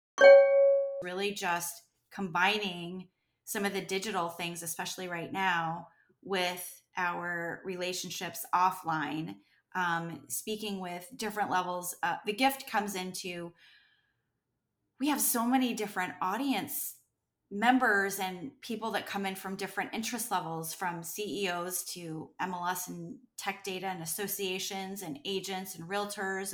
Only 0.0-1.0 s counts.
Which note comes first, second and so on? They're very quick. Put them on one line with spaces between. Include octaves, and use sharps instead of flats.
C#6 C#5 G5